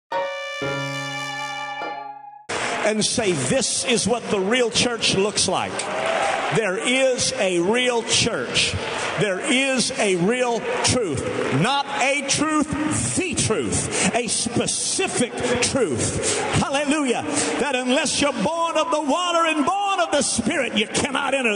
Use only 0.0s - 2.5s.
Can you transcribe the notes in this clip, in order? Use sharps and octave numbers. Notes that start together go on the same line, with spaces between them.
C#5 D5 F#5 A#5
C#3 G#5
F5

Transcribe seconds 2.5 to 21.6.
and say, This is what the real church looks like. There is a real church. There is a real truth. Not a truth, the truth. A specific truth. Hallelujah. That unless you're born of the water and born of the Spirit, you cannot enter